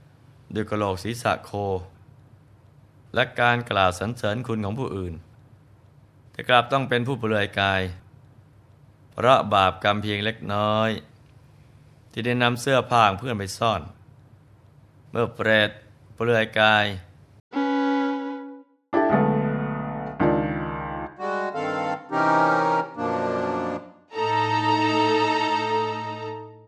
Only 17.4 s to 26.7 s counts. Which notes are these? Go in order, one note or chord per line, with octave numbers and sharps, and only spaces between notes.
C#4 B4
D4 E4 G4 A4 A5
B1 D3 G#3 A3 B3
C#2 D#3 D4 F4 D5
G3 G#3 F#4
G2 D#3 C4 A4 F5
C3 E3 C#4 D#4 G4 A#4
F#2 B2 F3 A#3 D4
A2 D#4 A4 A#5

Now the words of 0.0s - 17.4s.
ด้วยกระโหลกศีรษะโคและการกล่าวสรรเสริญคุณของผู้อื่นแต่กลับต้องเป็นผู้เปลือยกายเพราะบาปกรรมเพียงเล็กน้อยที่ได้นำเสื้อผ้าเพื่อนไปซ่อนเมื่อเปรตเปลือยกาย